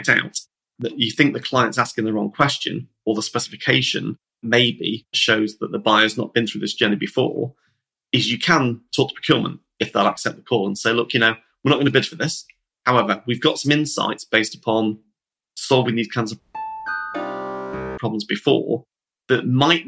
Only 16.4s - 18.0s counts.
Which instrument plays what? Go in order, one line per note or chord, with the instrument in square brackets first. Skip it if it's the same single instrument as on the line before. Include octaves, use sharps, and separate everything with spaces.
[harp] A5
D#6 F#6 G6
[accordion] C3 G3 [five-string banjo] D4 D#4 F4
[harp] C2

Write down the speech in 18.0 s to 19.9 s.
problems before that might